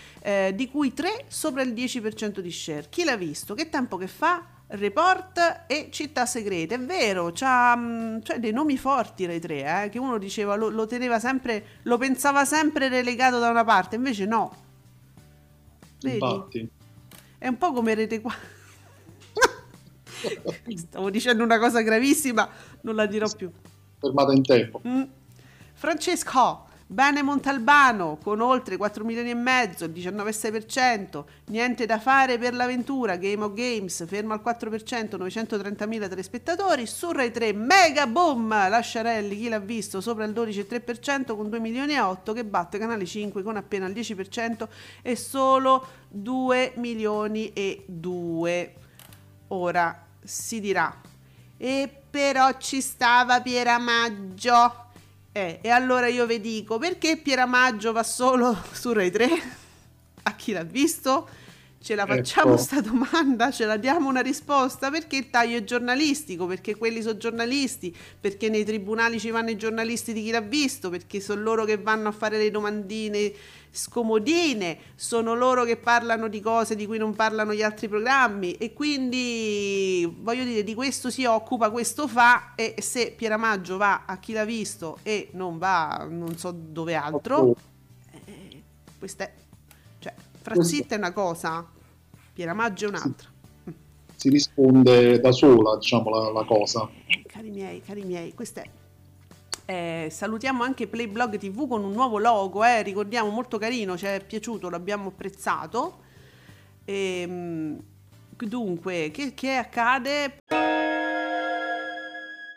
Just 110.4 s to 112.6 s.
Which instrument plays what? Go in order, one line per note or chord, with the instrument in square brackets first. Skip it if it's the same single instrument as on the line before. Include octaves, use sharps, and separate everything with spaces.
[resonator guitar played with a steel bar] D#4 [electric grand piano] A#4 F#5 E7 [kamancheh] C5 F5 [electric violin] G#6